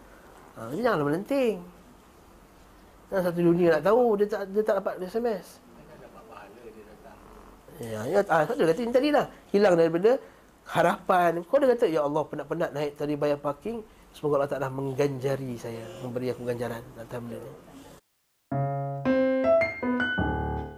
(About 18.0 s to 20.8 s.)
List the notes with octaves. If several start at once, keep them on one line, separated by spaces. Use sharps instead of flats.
C#3
C4
E5
C7
B3
F#6
D1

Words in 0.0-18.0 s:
ha, janganlah melenting kan satu dunia nak tahu dia tak dia tak dapat SMS Ya, ya ah, kau kata ini tadi lah. Hilang daripada harapan. Kau dah kata, Ya Allah, penat-penat naik tadi bayar parking. Semoga Allah Ta'ala mengganjari saya. Memberi aku ganjaran ni.